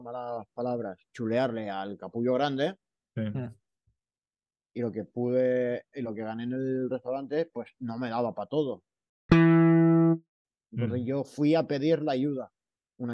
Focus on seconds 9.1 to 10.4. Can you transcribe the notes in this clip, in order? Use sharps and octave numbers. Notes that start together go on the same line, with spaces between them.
E3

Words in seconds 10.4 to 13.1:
Entonces Mm. yo fui a pedir la ayuda, una